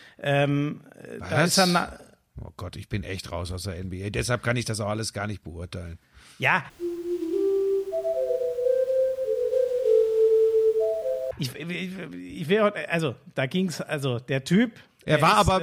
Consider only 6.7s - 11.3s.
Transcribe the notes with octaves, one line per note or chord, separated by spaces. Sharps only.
F4
F4
E4
G4
E5
E5
C5
B4
B4
C5
C5
A4
B4
C5
B4
A4
E5
C5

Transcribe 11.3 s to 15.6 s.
ich, ich, ich will, also da ging's, also der Typ, er war ist, aber,